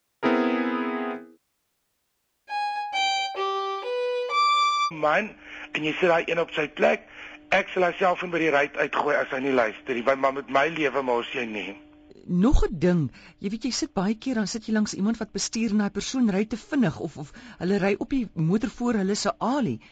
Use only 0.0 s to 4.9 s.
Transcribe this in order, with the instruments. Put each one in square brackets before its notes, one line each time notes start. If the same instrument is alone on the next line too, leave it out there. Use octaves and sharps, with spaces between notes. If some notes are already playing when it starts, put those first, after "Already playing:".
[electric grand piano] B3 C4 E4 G#4 A#4
[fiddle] G#5
G5
G4
B4
D6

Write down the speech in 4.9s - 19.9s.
man en jy sit daai een op sy plek. Ek sal homself in by die ry uitgooi as hy nie luister nie, want maar met my lewe mos jy nie nog 'n ding, jy weet jy sit baie keer dan sit jy langs iemand wat bestuur en daai persoon ry te vinnig of of hulle ry op die motor voor hulle se alie.